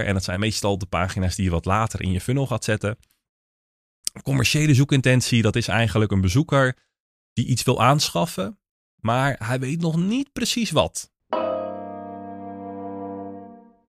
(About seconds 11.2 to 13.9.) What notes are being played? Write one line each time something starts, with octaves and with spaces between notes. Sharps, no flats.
G2 A#3 E4 C5 D#5 D#6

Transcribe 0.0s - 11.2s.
En dat zijn meestal de pagina's die je wat later in je funnel gaat zetten. Commerciële zoekintentie, dat is eigenlijk een bezoeker die iets wil aanschaffen, maar hij weet nog niet precies wat.